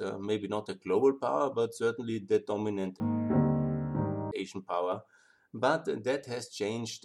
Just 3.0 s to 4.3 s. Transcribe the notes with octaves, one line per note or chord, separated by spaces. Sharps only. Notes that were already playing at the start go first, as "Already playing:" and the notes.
Already playing: G#2 D#3 A#3
D#2 D3 G3 C4
G#2 D#3 G3 D4 G4